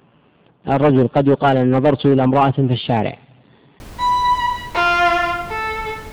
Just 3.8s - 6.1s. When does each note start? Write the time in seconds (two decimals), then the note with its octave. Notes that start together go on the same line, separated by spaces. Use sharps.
3.99 B5
4.74 F4
5.49 A4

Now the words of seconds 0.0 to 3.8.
الرجل قد يقال أن نظرت إلى امرأة في الشارع.